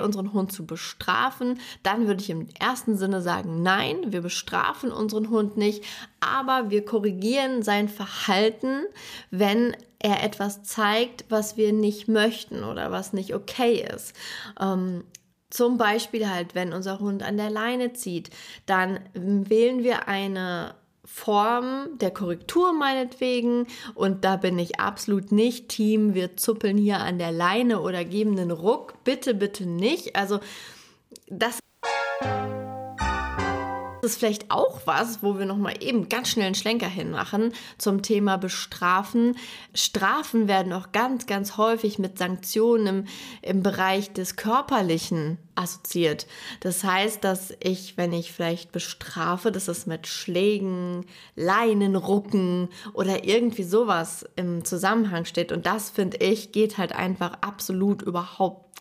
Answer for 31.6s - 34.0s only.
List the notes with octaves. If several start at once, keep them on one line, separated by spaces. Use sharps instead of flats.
A#4 C#5 F5 G#5 A5
G#2 C4
C2 A5 D6 D#6 F#6 A#6
F#2 G4 C5 B5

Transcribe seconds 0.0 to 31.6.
unseren Hund zu bestrafen, dann würde ich im ersten Sinne sagen, nein, wir bestrafen unseren Hund nicht, aber wir korrigieren sein Verhalten, wenn er etwas zeigt, was wir nicht möchten oder was nicht okay ist. Ähm, zum Beispiel halt, wenn unser Hund an der Leine zieht, dann wählen wir eine Form der Korrektur meinetwegen. Und da bin ich absolut nicht. Team, wir zuppeln hier an der Leine oder geben einen Ruck, bitte, bitte nicht. Also das